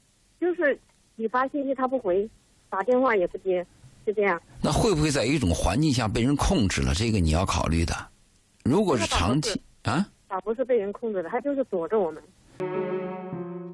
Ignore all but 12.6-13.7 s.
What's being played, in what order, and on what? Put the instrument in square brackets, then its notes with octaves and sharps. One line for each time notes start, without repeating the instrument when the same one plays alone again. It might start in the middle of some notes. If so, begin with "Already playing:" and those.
Already playing: [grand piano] D#3 [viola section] F#3
[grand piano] G#3
F#4
F3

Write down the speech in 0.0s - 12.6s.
就是你发信息他不回，打电话也不接，就这样。那会不会在一种环境下被人控制了？这个你要考虑的。如果是长期啊，他不是被人控制的，他就是躲着我们。